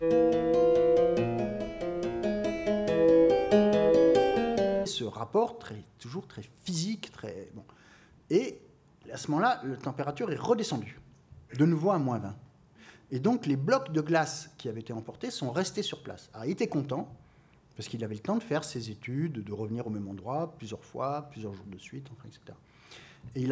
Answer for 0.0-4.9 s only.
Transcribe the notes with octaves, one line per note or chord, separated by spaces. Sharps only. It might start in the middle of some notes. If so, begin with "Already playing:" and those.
Already playing: E3
A#3
E3
F4
E3
F3
A#2
G#3
E4
F3
A#2
G#3
E4
G#3
E3
C#4
G4
G#3
E3
C#4
G4
A#3
G3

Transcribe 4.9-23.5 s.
ce rapport très, toujours très physique, très bon. Et à ce moment-là, la température est redescendue, de nouveau à moins 20. Et donc les blocs de glace qui avaient été emportés sont restés sur place. Il était content, parce qu'il avait le temps de faire ses études, de revenir au même endroit plusieurs fois, plusieurs jours de suite, etc. Et il